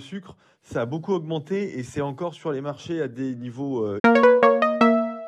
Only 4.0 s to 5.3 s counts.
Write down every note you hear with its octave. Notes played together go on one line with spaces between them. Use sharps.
A#3 A#4
C#5
B4
A#3 C#5
D#5
A#3 E5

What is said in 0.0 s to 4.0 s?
sucre, ça a beaucoup augmenté et c'est encore sur les marchés à des niveaux